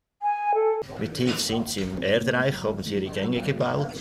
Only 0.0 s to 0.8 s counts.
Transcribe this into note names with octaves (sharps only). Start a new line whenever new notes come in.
G#5
A4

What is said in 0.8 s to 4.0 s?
Wie tief sind sie im Erdreich? Haben sie ihre Gänge gebaut?